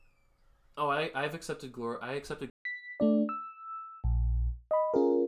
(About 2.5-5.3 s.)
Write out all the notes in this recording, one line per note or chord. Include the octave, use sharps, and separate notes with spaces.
B6
A3 D4 D5
E6
A#1
D#5 B5
C#4 F4 G#4 A#4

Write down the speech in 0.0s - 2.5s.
Oh, I I've accepted Gloria. I accepted